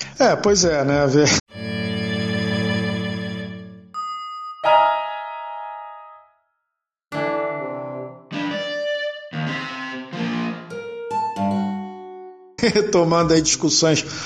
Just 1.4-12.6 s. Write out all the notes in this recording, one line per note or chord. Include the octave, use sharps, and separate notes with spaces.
F#2 A2 D5 G#6
D#6
D#5 E5 G#5 A#5 F6
D3 E3 D4
C3
G3 D4
D5
D#2
C4 G4
F3 A#3
A#4
A5
G2
F#4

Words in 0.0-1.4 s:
É, pois é, né?